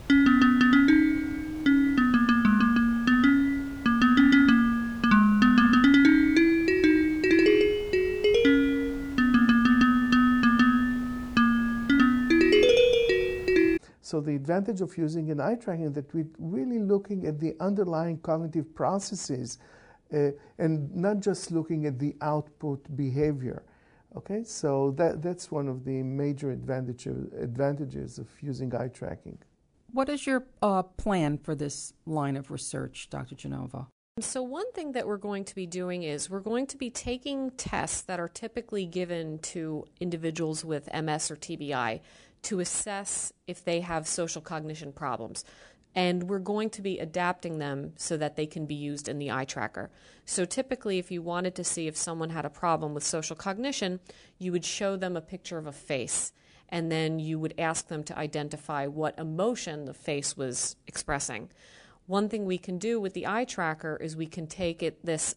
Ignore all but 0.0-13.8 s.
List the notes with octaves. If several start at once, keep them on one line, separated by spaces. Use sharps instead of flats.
C#4
B3
B3
B3
C#4
D#4
C#4
B3
A#3
A#3
G#3
A#3
A#3
B3
C#4
A#3
B3
C#4
C#4
A#3
A#3
G#3
B3
A#3
B3
C#4
C#4
D#4
E4
F#4
D#4
F#4
E4
F#4
G#4
G#4
F#4
G#4
A#4
C#4
B3
A#3
A#3
B3
B3
B3
A#3
B3
A#3
C#4
B3
E4
F#4
G#4
B4
A#4
B4
A#4
F#4
F#4
E4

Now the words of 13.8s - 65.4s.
So, the advantage of using an eye tracking is that we're really looking at the underlying cognitive processes uh, and not just looking at the output behavior. Okay, so that, that's one of the major advantages, advantages of using eye tracking. What is your uh, plan for this line of research, Dr. Genova? So, one thing that we're going to be doing is we're going to be taking tests that are typically given to individuals with MS or TBI to assess if they have social cognition problems and we're going to be adapting them so that they can be used in the eye tracker. So typically, if you wanted to see if someone had a problem with social cognition, you would show them a picture of a face, and then you would ask them to identify what emotion the face was expressing. One thing we can do with the eye tracker is we can take it this